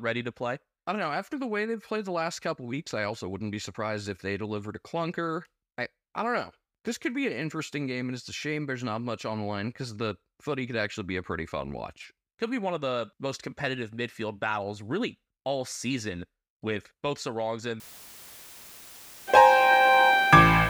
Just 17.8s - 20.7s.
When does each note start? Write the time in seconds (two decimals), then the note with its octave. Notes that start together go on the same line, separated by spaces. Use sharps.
19.34 C5 G5 G#5 A#5
20.33 A1 D6 G#6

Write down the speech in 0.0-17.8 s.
ready to play. I don't know. After the way they've played the last couple weeks, I also wouldn't be surprised if they delivered a clunker. I I don't know. This could be an interesting game, and it's a shame there's not much on the line because the footy could actually be a pretty fun watch. Could be one of the most competitive midfield battles really all season with both Serongs in